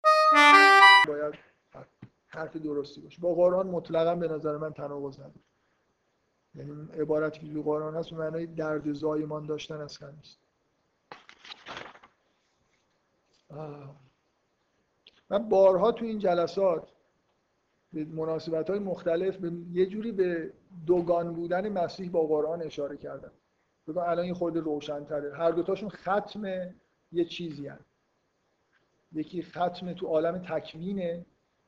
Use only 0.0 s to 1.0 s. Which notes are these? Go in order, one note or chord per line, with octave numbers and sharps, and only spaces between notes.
D#5
D4
G4
B5